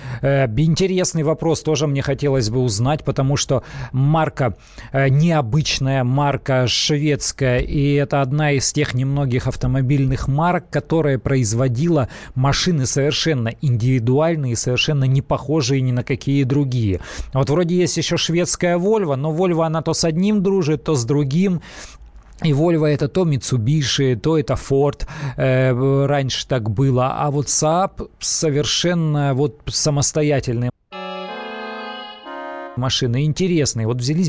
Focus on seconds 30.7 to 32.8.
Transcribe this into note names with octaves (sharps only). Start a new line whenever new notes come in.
F#3 G#4 D5 E6
A3 B3 C5
C#4 D#4 F4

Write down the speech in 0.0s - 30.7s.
Э, интересный вопрос тоже мне хотелось бы узнать, потому что марка э, необычная, марка шведская, и это одна из тех немногих автомобильных марок, которая производила машины совершенно индивидуальные, совершенно не похожие ни на какие другие. Вот вроде есть еще шведская Volvo, но Volvo она то с одним дружит, то с другим. И Volvo это то Mitsubishi, то это Ford, э, раньше так было. А вот Saab совершенно вот самостоятельные